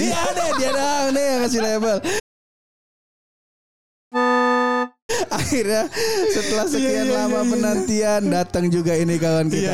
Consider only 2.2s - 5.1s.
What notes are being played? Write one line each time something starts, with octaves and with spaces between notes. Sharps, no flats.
B3 A5